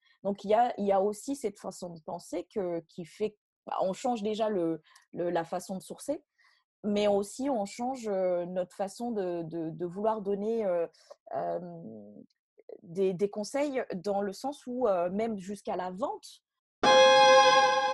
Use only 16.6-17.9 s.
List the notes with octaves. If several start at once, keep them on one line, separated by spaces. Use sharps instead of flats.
C5 G#5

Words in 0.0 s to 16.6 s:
Donc, il y a, aussi cette façon de penser qui fait bah, on change déjà la façon de sourcer, mais aussi on change notre façon de, vouloir donner des, des, conseils dans le sens où même jusqu'à la vente,